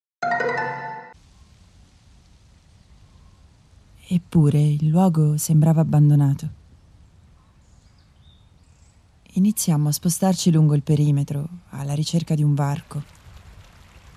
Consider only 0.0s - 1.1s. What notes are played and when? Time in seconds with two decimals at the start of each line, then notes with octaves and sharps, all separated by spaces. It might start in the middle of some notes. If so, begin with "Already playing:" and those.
0.23 F5
0.31 A#5
0.40 B4
0.49 B5
0.58 A5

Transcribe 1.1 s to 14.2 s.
Eppure il luogo sembrava abbandonato. Iniziammo a spostarci lungo il perimetro, alla ricerca di un varco.